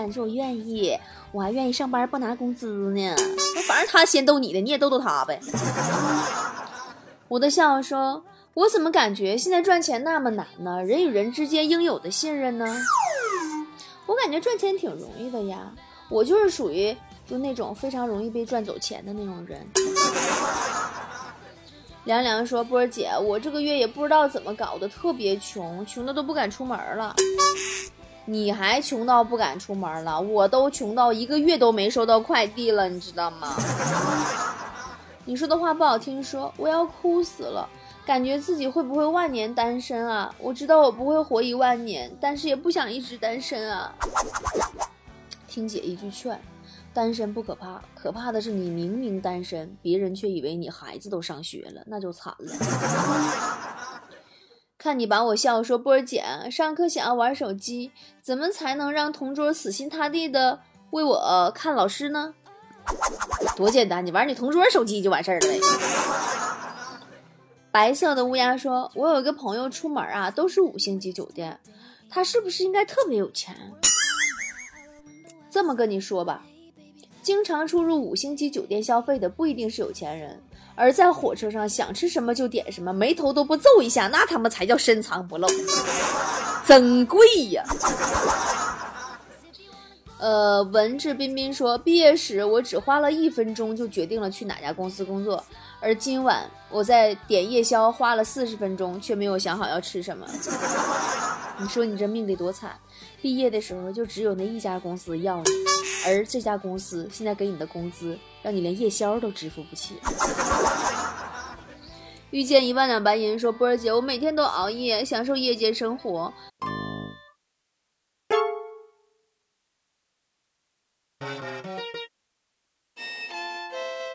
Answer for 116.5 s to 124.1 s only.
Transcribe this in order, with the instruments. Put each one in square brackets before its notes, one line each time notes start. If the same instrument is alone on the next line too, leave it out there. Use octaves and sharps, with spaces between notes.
[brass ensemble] G#1 [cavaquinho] D5 C6
[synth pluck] G#4 A4 F5 C#6
[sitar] C3
B2
F#3
A#4
A#4
[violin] A#6 E7
F4 A5
C5 E5